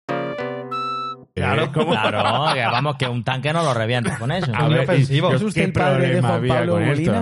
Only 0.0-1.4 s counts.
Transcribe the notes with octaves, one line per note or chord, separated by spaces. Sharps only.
C#3 F3 A#3 D5
C3 B3
E6